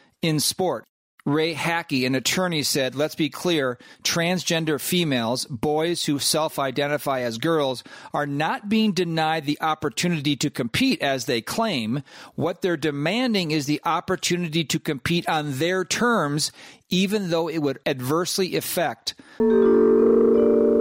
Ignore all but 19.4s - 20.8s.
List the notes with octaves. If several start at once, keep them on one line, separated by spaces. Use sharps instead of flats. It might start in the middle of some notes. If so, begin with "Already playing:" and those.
Already playing: A#3 A4
G4
D4 F4
A4
A#3 A#4
D4 F4 D5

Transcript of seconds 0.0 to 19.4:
in sport. Ray Hacke, an attorney, said, let's be clear, transgender females, boys who self identify as girls, are not being denied the opportunity to compete as they claim. What they're demanding is the opportunity to compete on their terms, even though it would adversely affect